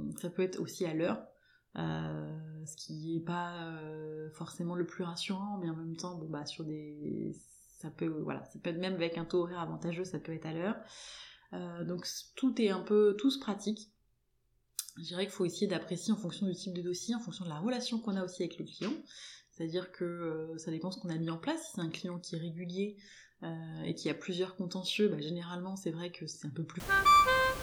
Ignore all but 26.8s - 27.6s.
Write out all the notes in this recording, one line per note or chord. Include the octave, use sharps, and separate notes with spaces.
G4
D6
C5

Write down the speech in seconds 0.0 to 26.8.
ça peut être aussi à l'heure. Euh, ce qui est pas euh, forcément le plus rassurant, mais en même temps, bon bah sur des, ça peut, voilà, ça peut être même avec un taux horaire avantageux, ça peut être à l'heure. Euh, donc tout est un peu, tout se pratique. Je dirais qu'il faut essayer d'apprécier en fonction du type de dossier, en fonction de la relation qu'on a aussi avec le client. C'est-à-dire que ça dépend ce qu'on a mis en place. Si c'est un client qui est régulier euh, et qui a plusieurs contentieux, bah, généralement c'est vrai que c'est un peu plus